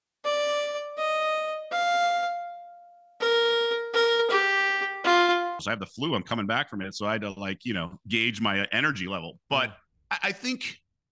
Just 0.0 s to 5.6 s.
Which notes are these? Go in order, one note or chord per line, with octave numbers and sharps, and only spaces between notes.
D5
D#5
F5
A#4
A#4
G4
F4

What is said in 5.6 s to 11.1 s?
So I have the flu. I'm coming back from it, so I had to like you know gauge my energy level. But yeah. I, I think